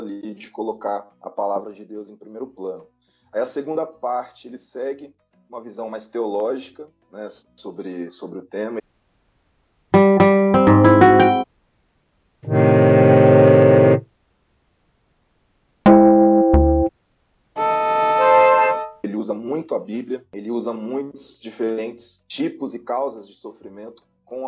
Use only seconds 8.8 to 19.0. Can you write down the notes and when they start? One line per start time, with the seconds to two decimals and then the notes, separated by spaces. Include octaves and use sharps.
9.94 G3
10.20 G3
10.54 C4
10.67 G#2
10.84 E4
11.01 F#4
11.20 G5
12.45 A2 C3 D#3
15.86 G#3 E4 C5 G5
16.54 D2
17.57 A4 D#5
18.16 C5 A5